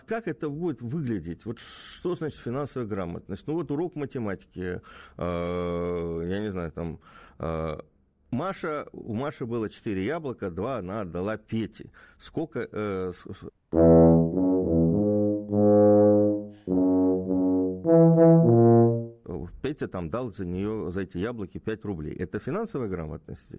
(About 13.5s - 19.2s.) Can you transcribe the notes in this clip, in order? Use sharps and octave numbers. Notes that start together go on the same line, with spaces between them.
E2
F#2
E2
G#2
G#2
F#2
F#2
E3
E3
A#2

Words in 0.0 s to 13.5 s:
как это будет выглядеть? Вот что значит финансовая грамотность? Ну вот урок математики, э, я не знаю, там... Э, Маша, у Маши было 4 яблока, 2 она отдала Пете. Сколько э,